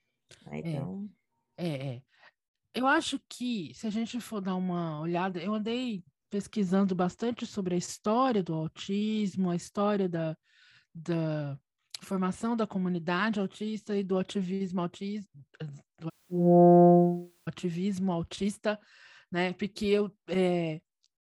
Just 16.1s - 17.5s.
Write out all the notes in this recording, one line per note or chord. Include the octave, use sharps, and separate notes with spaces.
F3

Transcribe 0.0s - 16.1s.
Né, então... É, é, é. Eu acho que, se a gente for dar uma olhada, eu andei pesquisando bastante sobre a história do autismo, a história da, da formação da comunidade autista e do ativismo autista, do